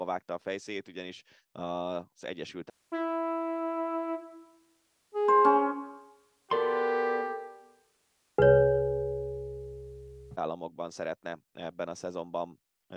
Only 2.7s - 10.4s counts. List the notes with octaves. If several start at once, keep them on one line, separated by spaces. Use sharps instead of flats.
E4
G#4
C5
C#4
B3 F#4 G4 A4 A#4 D5 C6
C2 G#4 B4 C#5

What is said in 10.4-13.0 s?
Államokban szeretne ebben a szezonban